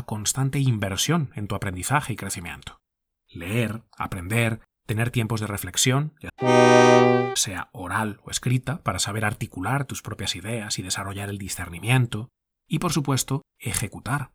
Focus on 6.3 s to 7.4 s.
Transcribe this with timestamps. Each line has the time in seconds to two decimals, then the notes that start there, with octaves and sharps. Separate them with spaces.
6.43 B2 D#4 G4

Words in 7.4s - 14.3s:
sea oral o escrita, para saber articular tus propias ideas y desarrollar el discernimiento, y por supuesto, ejecutar.